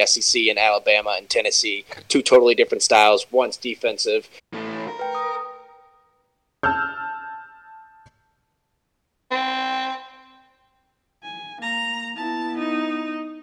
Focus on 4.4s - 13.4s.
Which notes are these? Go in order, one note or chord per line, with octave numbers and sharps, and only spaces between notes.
E3 A3
A#4
B4 G5
D#6
A5 E6 F6 G6
C4
G#5
A#3 A#5
B3 E4 A5
D#4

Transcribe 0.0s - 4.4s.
SEC in Alabama and Tennessee, two totally different styles. One's defensive,